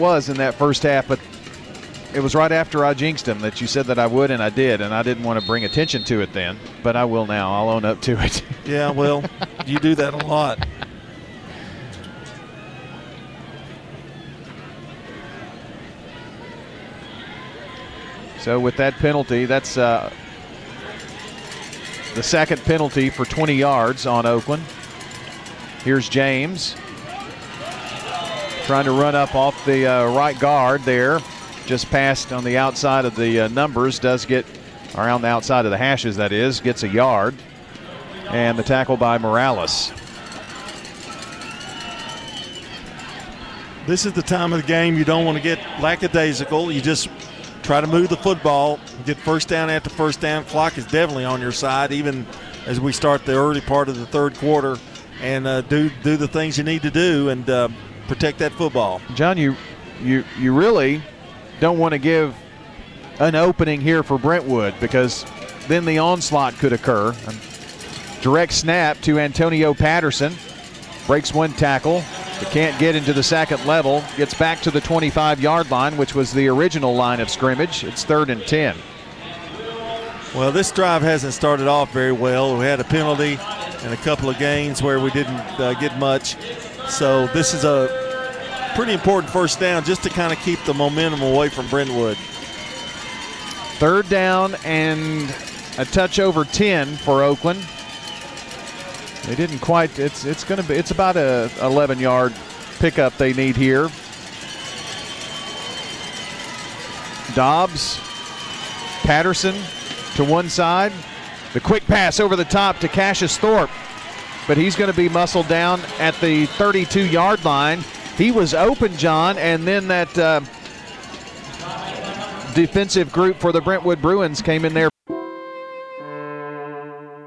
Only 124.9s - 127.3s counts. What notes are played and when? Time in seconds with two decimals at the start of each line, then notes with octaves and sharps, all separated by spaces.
125.10 E4 F#4 C5
126.01 D3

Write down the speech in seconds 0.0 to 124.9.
was in that first half, but it was right after I jinxed him that you said that I would, and I did, and I didn't want to bring attention to it then, but I will now. I'll own up to it. Yeah, well, you do that a lot. So with that penalty, that's uh, the second penalty for 20 yards on Oakland. Here's James trying to run up off the uh, right guard there, just passed on the outside of the uh, numbers. Does get around the outside of the hashes, that is, gets a yard, and the tackle by Morales. This is the time of the game you don't want to get lackadaisical. You just try to move the football, get first down after first down. Clock is definitely on your side, even as we start the early part of the third quarter, and uh, do do the things you need to do and uh, protect that football. John, you you you really don't want to give an opening here for Brentwood because then the onslaught could occur. Direct snap to Antonio Patterson. Breaks one tackle. But can't get into the second level. Gets back to the 25 yard line, which was the original line of scrimmage. It's third and 10. Well, this drive hasn't started off very well. We had a penalty and a couple of gains where we didn't uh, get much. So this is a pretty important first down just to kind of keep the momentum away from Brentwood. Third down and a touch over 10 for Oakland. They didn't quite. It's it's going to be. It's about a 11 yard pickup they need here. Dobbs, Patterson to one side. The quick pass over the top to Cassius Thorpe, but he's going to be muscled down at the 32 yard line. He was open, John, and then that. Uh, defensive group for the Brentwood Bruins came in there